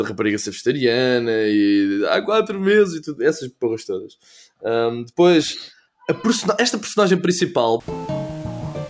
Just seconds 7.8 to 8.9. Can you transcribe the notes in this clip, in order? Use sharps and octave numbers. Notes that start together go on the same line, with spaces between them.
E3 C4 A4
C#3 F#3 A3 D#4
D#3
A#2 F3
D3 D#3 A#3
C5 D5